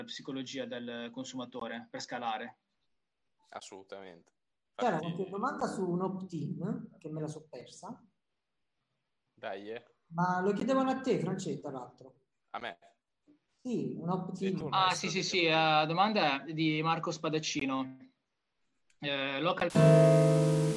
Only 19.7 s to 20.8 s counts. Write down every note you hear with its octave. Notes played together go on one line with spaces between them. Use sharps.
D#3 A3 C4 E4